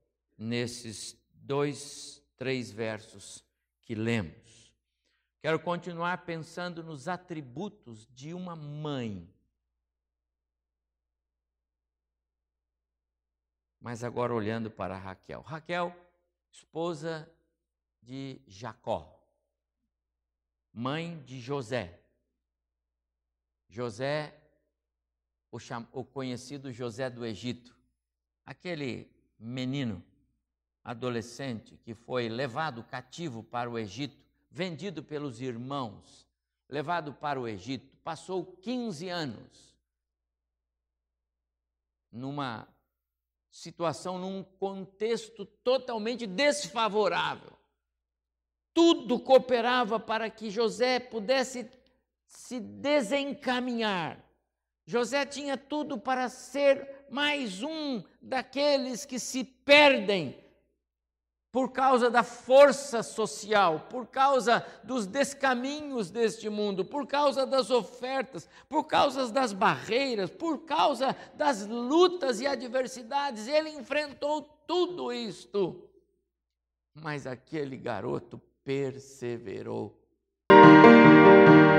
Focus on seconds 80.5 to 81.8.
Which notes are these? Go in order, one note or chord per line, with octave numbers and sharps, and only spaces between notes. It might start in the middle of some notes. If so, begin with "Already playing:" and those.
Already playing: D#3 G3 A#3 A#5 C6
D#3
A#3
D#3
G3
D#3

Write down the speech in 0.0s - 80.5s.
nesses dois, três versos que lemos. Quero continuar pensando nos atributos de uma mãe Mas agora olhando para Raquel. Raquel, esposa de Jacó, mãe de José. José, o, cham... o conhecido José do Egito, aquele menino, adolescente que foi levado cativo para o Egito, vendido pelos irmãos, levado para o Egito, passou 15 anos numa situação num contexto totalmente desfavorável. Tudo cooperava para que José pudesse se desencaminhar. José tinha tudo para ser mais um daqueles que se perdem por causa da força social, por causa dos descaminhos deste mundo, por causa das ofertas, por causa das barreiras, por causa das lutas e adversidades. Ele enfrentou tudo isto. Mas aquele garoto perseverou.